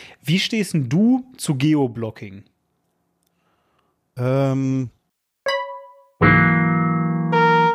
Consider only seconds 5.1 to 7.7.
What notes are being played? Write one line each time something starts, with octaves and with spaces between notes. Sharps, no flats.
C#5 B5
C#2 G#2 E3 F#3 A#3
A#4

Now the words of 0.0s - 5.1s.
Wie stehst denn du zu Geoblocking? Ähm,